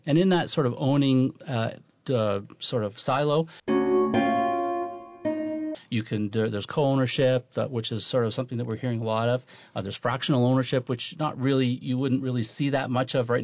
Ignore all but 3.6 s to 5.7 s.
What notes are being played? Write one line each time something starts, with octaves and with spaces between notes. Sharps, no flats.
D2 C#4 F#4
C#4 F4 F5 G5
D#4